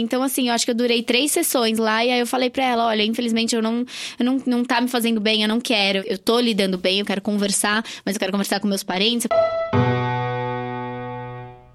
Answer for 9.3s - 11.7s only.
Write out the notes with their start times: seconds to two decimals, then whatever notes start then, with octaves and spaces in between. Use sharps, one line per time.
9.31 E5
9.73 B2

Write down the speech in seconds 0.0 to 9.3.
Então, assim, eu acho que eu durei três sessões lá e aí eu falei pra ela: olha, infelizmente eu não, eu não, não tá me fazendo bem, eu não quero. Eu tô lidando bem, eu quero conversar, mas eu quero conversar com meus parentes, eu